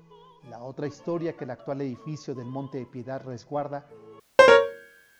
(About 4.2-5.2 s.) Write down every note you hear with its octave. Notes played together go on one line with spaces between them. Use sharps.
C5
A#4 C#5